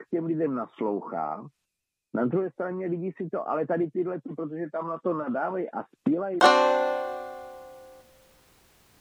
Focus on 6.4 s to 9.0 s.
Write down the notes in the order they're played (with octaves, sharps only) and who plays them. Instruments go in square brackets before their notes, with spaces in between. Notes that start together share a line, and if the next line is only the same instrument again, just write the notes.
[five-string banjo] C4 D4 F#4 C5